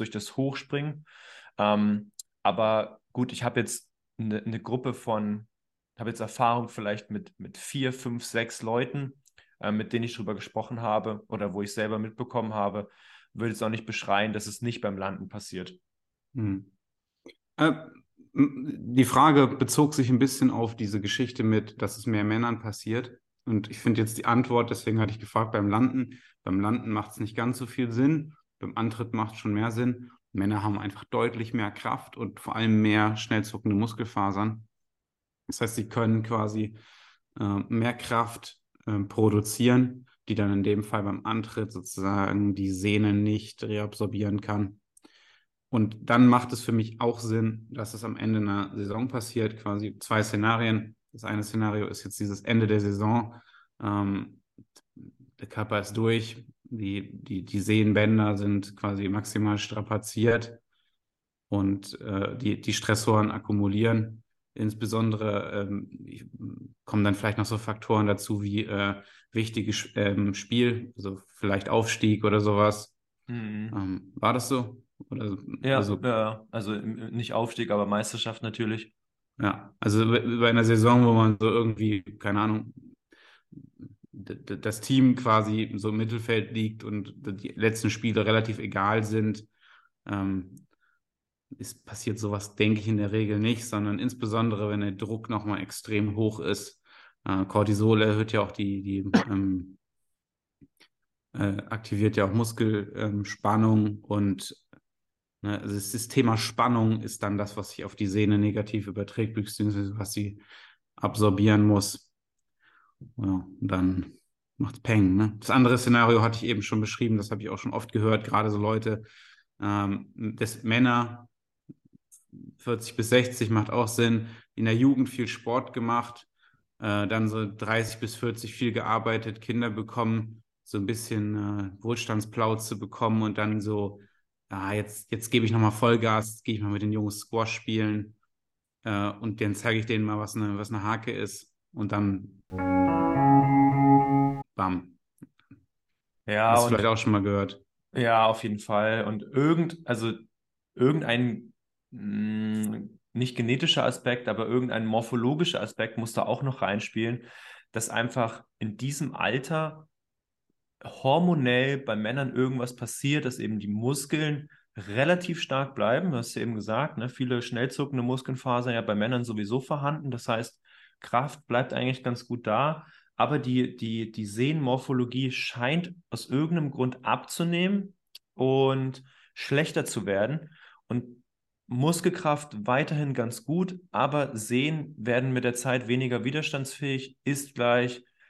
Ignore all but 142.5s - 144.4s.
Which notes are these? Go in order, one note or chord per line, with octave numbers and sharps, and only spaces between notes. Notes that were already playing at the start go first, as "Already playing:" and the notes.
Already playing: F#2
C#4
E3
C#3
C#3
C#3
C#3